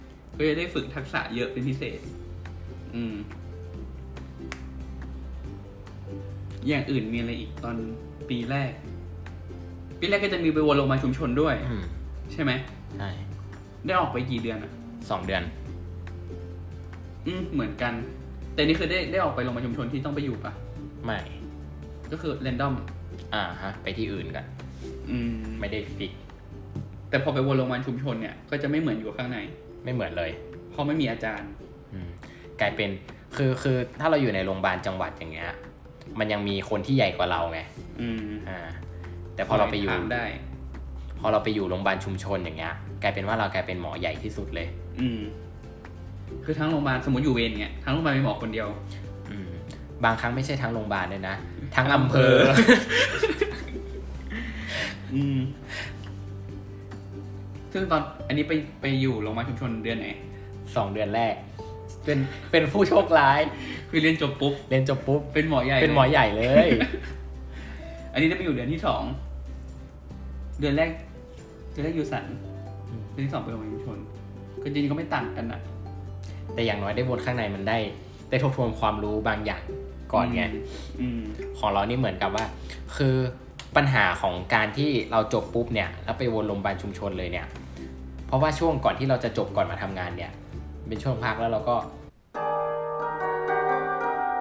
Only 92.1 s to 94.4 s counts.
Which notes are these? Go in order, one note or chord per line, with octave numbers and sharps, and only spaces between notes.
D#3 G#4 D5 A5
D#4 A#4
F#4 C#5
D#3 G4 F#5
C4 D6
D#4 A#4